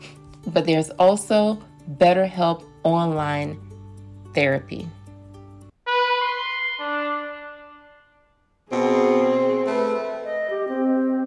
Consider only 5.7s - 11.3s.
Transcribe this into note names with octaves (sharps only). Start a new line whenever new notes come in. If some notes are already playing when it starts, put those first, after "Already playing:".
B4
C6
D4
B2 C4 G#4
A3 B4
D#5
G4
C4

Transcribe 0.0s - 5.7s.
But there's also BetterHelp online therapy.